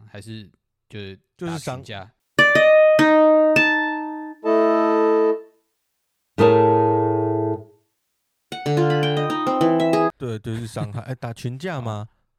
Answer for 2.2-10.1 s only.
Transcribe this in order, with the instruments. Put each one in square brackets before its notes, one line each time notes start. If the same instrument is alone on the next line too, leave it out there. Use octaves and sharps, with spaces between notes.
[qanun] D5
D#5
D#4
A5
[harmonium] A3 E4 A4 D#5 A5
[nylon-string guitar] A2 A3 G#4 A#4 C#5 A5
[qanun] F#5
D3
F4
B5
G5
D#5
D#4
C4
E3
E5
G#4